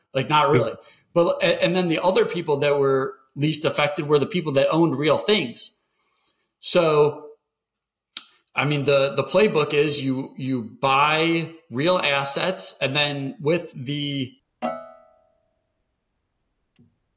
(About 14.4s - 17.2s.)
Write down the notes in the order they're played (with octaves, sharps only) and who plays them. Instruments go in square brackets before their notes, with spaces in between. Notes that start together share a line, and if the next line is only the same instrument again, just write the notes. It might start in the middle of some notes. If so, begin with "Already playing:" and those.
[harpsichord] B3 C#4 [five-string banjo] D#5 E5 F#5